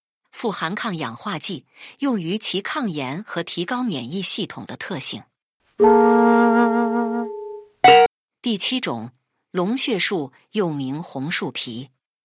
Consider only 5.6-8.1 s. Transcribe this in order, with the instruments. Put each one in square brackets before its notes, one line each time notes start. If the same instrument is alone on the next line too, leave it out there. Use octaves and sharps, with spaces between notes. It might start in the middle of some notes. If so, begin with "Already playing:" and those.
[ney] A#3 [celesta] G#4 A4 A5
[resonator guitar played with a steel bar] A#4 F#5 [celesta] B6 E7